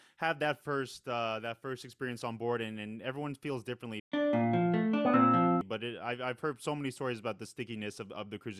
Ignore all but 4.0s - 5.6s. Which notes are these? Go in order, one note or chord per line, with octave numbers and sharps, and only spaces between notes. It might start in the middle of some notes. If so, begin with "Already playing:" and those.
D4
A#2
F3
A3
D4
B3
A#2 C4
F3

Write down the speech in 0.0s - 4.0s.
have that first uh, that first experience on board, and, and everyone feels differently.